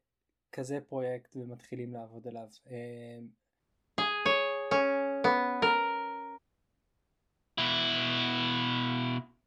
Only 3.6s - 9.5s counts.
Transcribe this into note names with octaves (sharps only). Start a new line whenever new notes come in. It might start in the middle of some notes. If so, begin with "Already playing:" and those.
G#4
C#5
C#4
B3
A#4
B2 E4